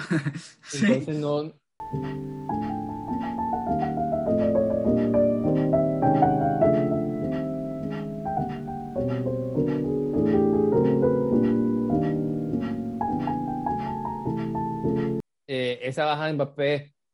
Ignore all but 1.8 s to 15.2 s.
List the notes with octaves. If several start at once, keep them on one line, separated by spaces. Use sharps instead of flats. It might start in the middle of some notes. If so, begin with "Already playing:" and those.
Already playing: A5
D3 G3 C4
A2 F3 A3 D4 G#5
G5
A5
F3 A#3 C#4 A5
G#5
A5
F#5
D#3 G3 A#3 C#4 F5
F#5
F5
E5
A2 F3 A3 C4 D#5
D5
C#5
D5
A#2 G3 A#3 D4 D#5
D5
D#3 G3 C4
E5
C3 D#3 G#3 C#4 G5
F#5
F5
C#3 F3 A3 D4 E5
E5
D#3 G3 C4
D#3 G#3 C#4
G5
D3 G3 A#3 F#5
G5
B2 G3 C4 C#5
C5
D3 F#3 B3 D4 A#4
G#4
A2 E3 A3 D4 G#4
G4
G#4
C#3 F#3 A3 C4 A#4
B4
A#2 G3 A#3 D4
D#3 G3 A#3 D4 F5
A2 F#3 A#3 C#4
G#5
C#3 E3 G3 B3 D4 G5
G#5
G5
C#3 F#3 A3 G#5
A5
A#5
C3 E3 A3 A5
A5
C#3 F3 A3 C#4